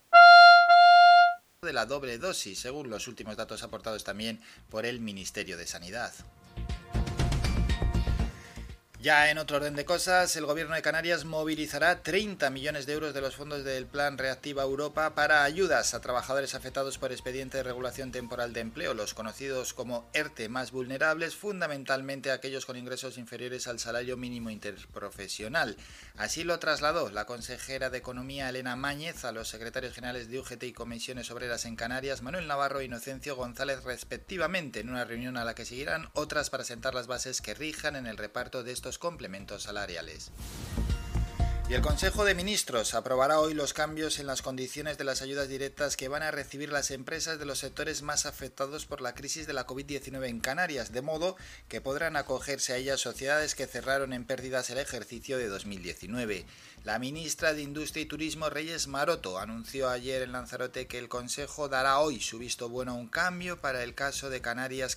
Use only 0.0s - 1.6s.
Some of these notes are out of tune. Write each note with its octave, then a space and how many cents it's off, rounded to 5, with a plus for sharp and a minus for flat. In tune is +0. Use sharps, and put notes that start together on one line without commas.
F5 -5
F5 +10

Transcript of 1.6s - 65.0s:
de la doble dosis, según los últimos datos aportados también por el Ministerio de Sanidad. Ya en otro orden de cosas, el gobierno de Canarias movilizará 30 millones de euros de los fondos del Plan Reactiva Europa para ayudas a trabajadores afectados por expediente de regulación temporal de empleo, los conocidos como ERTE más vulnerables, fundamentalmente aquellos con ingresos inferiores al salario mínimo interprofesional. Así lo trasladó la consejera de Economía Elena Máñez a los secretarios generales de UGT y Comisiones Obreras en Canarias, Manuel Navarro e Inocencio González respectivamente, en una reunión a la que seguirán otras para sentar las bases que rijan en el reparto de estos complementos salariales. Y el Consejo de Ministros aprobará hoy los cambios en las condiciones de las ayudas directas que van a recibir las empresas de los sectores más afectados por la crisis de la COVID-19 en Canarias, de modo que podrán acogerse a ellas sociedades que cerraron en pérdidas el ejercicio de 2019. La ministra de Industria y Turismo, Reyes Maroto, anunció ayer en Lanzarote que el Consejo dará hoy su visto bueno a un cambio para el caso de Canarias